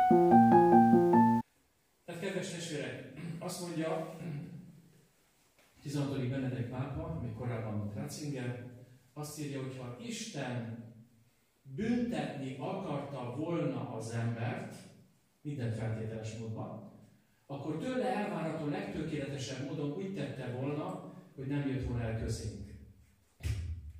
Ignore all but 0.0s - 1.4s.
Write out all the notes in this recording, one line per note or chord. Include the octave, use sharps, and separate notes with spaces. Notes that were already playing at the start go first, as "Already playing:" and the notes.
Already playing: F#5
F3
A#2 G5
F3 G#5
A#2 G5
F3
A#2 A5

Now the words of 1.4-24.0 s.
Tehát kedves testvérek, azt mondja 16. Benedek pápa, még korábban mint Ratzinger, azt írja, hogy ha Isten büntetni akarta volna az embert, minden feltételes módban, akkor tőle elvárható legtökéletesebb módon úgy tette volna, hogy nem jött volna el közénk.